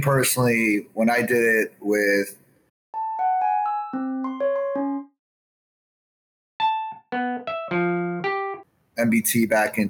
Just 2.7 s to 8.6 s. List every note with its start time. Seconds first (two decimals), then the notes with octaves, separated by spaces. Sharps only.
2.94 A5
3.19 F#5
3.42 G#5
3.66 E6
3.93 C4
4.24 C6
4.40 C#5
4.56 C6
4.76 C#4
6.60 A5
7.12 B3
7.47 E5
7.71 F3
8.24 G4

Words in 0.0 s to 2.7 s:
personally, when I did it with